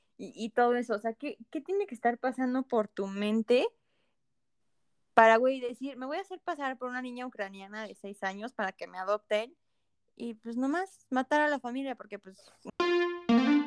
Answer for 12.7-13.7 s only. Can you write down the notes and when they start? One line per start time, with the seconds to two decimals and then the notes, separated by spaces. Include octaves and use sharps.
12.80 F4
13.29 A#3
13.38 C4
13.47 D4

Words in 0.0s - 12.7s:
y, y todo eso. O sea, ¿qué, ¿qué tiene que estar pasando por tu mente para, güey, decir, me voy a hacer pasar por una niña ucraniana de seis años para que me adopten y pues nomás matar a la familia porque pues